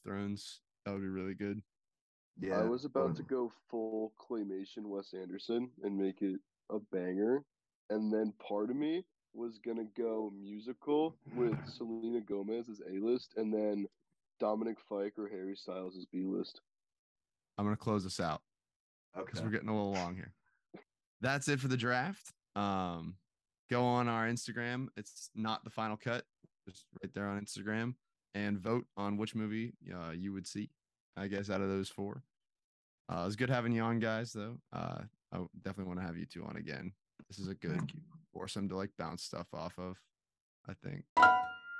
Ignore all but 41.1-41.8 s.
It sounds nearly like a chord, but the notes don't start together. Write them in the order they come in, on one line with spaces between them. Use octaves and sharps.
B5 F#5 F6